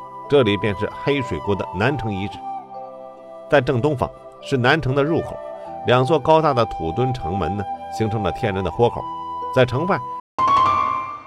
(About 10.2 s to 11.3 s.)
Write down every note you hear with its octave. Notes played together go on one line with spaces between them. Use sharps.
C6
C#6
C6
D6